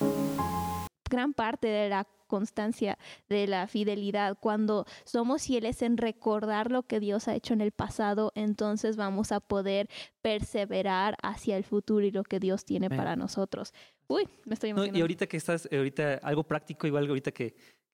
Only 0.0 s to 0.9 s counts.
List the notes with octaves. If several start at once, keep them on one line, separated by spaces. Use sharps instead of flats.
D#3 G#3 C#4
F2 G#5 C6